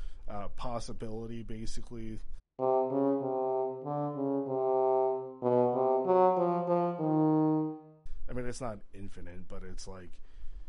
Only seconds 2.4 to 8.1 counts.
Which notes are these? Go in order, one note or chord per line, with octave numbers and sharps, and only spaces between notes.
C3
C#3
C3
D3
C#3
C3
B2
C3
F#3
F3
F3
D#3